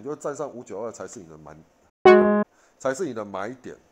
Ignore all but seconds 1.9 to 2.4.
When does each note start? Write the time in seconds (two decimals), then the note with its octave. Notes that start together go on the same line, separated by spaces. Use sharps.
2.05 G#3 F#4
2.21 G#3